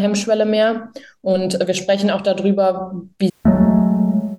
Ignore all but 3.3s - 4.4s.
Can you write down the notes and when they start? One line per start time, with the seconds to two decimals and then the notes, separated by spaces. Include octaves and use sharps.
3.45 F#3 G#3 A3